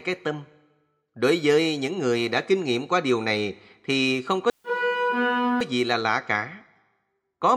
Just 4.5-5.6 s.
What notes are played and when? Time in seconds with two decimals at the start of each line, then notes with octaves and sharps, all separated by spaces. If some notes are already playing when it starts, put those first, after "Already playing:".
4.66 B4
5.14 B3